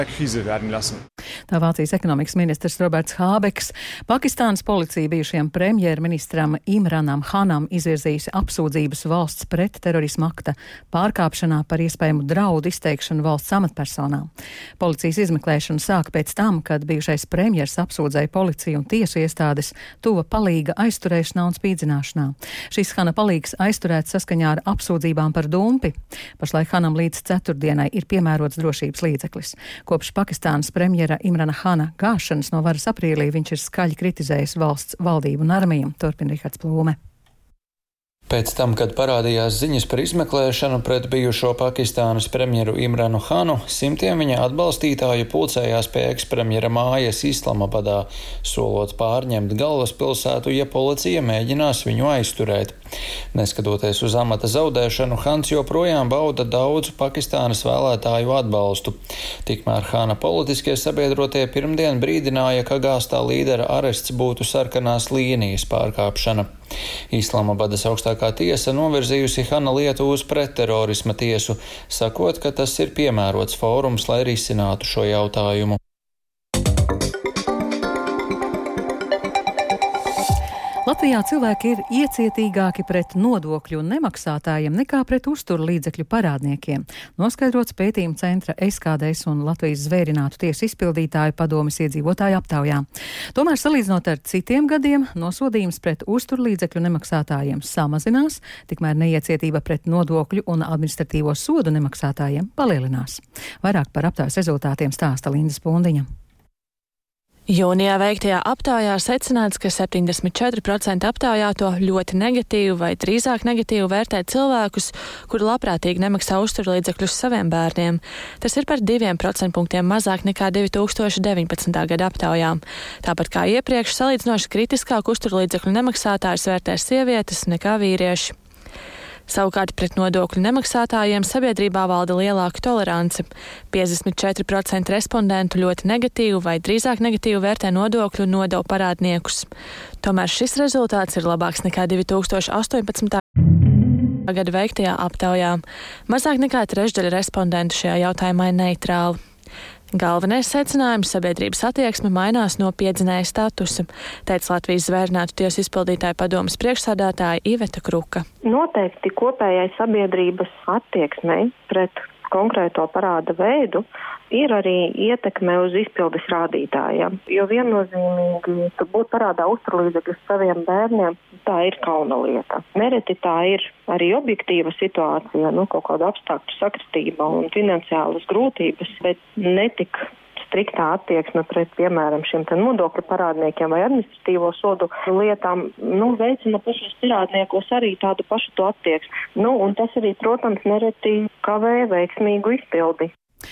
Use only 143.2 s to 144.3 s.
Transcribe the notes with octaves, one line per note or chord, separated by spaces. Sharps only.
F#2 C3 E3 D4
C3 G#3
B3
C4